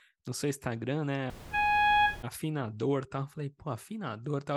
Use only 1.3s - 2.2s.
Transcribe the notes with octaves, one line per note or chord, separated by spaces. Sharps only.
G#5